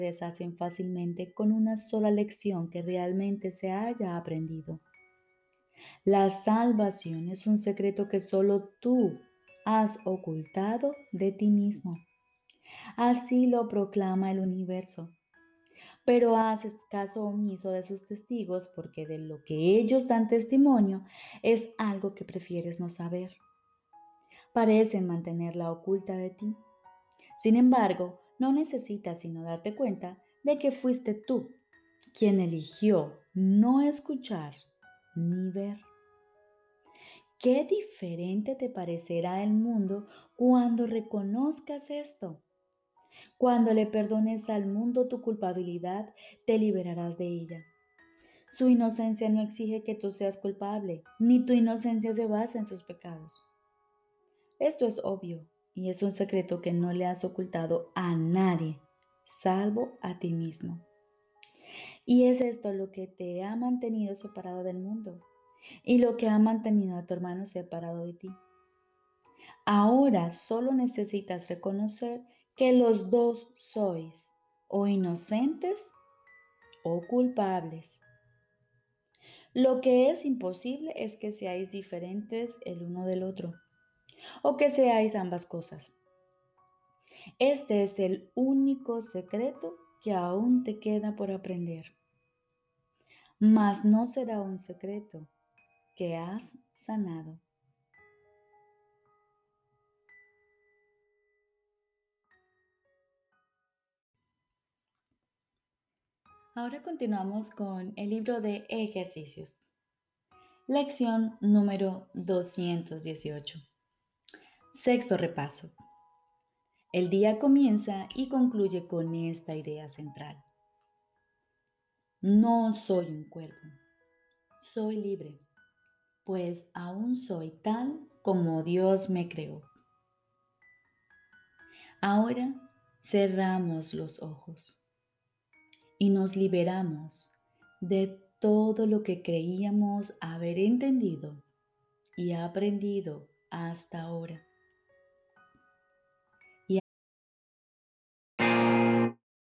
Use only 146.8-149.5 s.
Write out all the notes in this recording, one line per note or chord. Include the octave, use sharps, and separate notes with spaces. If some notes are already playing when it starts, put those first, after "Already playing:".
A#2 C4 G#4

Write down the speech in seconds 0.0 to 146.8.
deshacen fácilmente con una sola lección que realmente se haya aprendido. La salvación es un secreto que solo tú has ocultado de ti mismo. Así lo proclama el universo pero haces caso omiso de sus testigos porque de lo que ellos dan testimonio es algo que prefieres no saber. Parecen mantenerla oculta de ti. Sin embargo, no necesitas sino darte cuenta de que fuiste tú quien eligió no escuchar ni ver. Qué diferente te parecerá el mundo cuando reconozcas esto. Cuando le perdones al mundo tu culpabilidad, te liberarás de ella. Su inocencia no exige que tú seas culpable, ni tu inocencia se basa en sus pecados. Esto es obvio y es un secreto que no le has ocultado a nadie, salvo a ti mismo. Y es esto lo que te ha mantenido separado del mundo y lo que ha mantenido a tu hermano separado de ti. Ahora solo necesitas reconocer que los dos sois o inocentes o culpables. Lo que es imposible es que seáis diferentes el uno del otro o que seáis ambas cosas. Este es el único secreto que aún te queda por aprender. Mas no será un secreto que has sanado. Ahora continuamos con el libro de ejercicios. Lección número 218. Sexto repaso. El día comienza y concluye con esta idea central. No soy un cuerpo, soy libre, pues aún soy tal como Dios me creó. Ahora cerramos los ojos y nos liberamos de todo lo que creíamos haber entendido y aprendido hasta ahora. Y